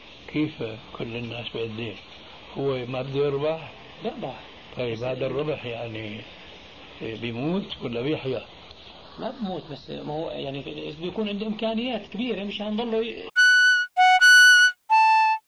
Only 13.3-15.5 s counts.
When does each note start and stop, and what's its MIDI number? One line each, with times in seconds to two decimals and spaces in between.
13.37 13.81 90
13.97 14.19 78
14.21 14.65 90
14.90 15.33 81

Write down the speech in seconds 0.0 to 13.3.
كيف كل الناس بالدين؟ هو ما بده يربح؟ بيربح طيب هذا الربح يعني بيموت ولا بيحيا؟ ما بموت بس ما هو يعني بيكون عنده إمكانيات كبيرة مش هنضله ي...